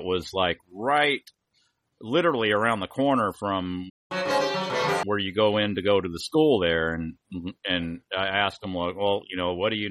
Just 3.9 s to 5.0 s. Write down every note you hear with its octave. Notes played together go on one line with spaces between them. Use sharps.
F3 F#3
G#2 C#4 C5
G4
F#3
B2 G3 A3
F2 F3 G4